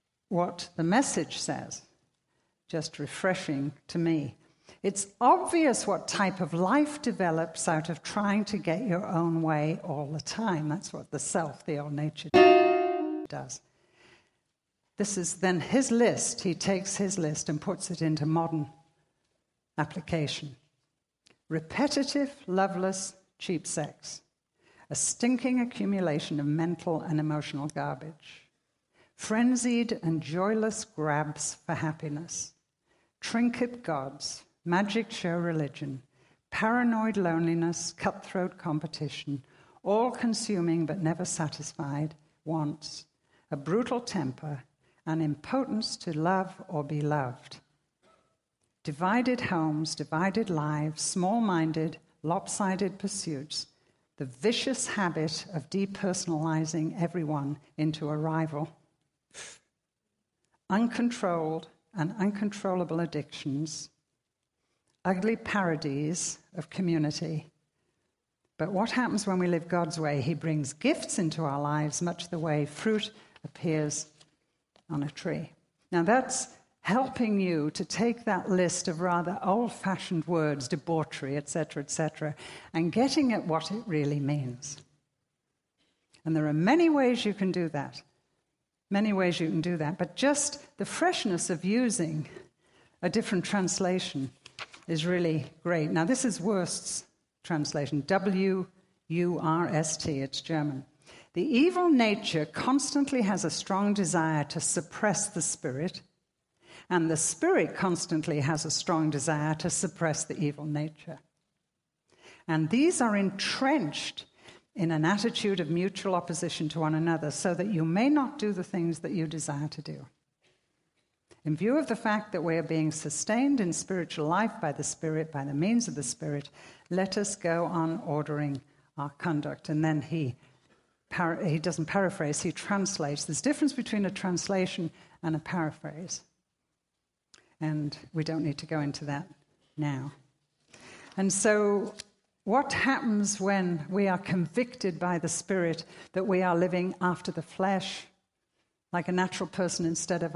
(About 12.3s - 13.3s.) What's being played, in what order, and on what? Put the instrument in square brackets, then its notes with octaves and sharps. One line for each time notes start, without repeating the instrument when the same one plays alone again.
[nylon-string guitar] D#4 F4 F#4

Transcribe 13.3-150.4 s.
does. This is then his list. He takes his list and puts it into modern application. Repetitive, loveless, cheap sex, a stinking accumulation of mental and emotional garbage, frenzied and joyless grabs for happiness, trinket gods, magic show religion, paranoid loneliness, cutthroat competition, all consuming but never satisfied wants, a brutal temper, an impotence to love or be loved. Divided homes, divided lives, small minded, lopsided pursuits, the vicious habit of depersonalizing everyone into a rival, uncontrolled and uncontrollable addictions, ugly parodies of community. But what happens when we live God's way? He brings gifts into our lives, much the way fruit appears on a tree. Now, that's helping you to take that list of rather old fashioned words, debauchery, etc., etc., and getting at what it really means. And there are many ways you can do that. Many ways you can do that. But just the freshness of using a different translation is really great. Now, this is Wurst's translation W U R S T, it's German. The evil nature constantly has a strong desire to suppress the spirit, and the spirit constantly has a strong desire to suppress the evil nature. And these are entrenched in an attitude of mutual opposition to one another so that you may not do the things that you desire to do. In view of the fact that we are being sustained in spiritual life by the Spirit, by the means of the Spirit, let us go on ordering our conduct. And then he, he doesn't paraphrase, he translates. There's difference between a translation and a paraphrase. And we don't need to go into that now. And so, what happens when we are convicted by the Spirit that we are living after the flesh? like a natural person instead of